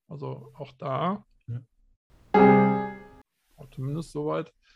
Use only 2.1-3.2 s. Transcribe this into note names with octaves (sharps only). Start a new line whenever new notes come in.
C3 G3 G#4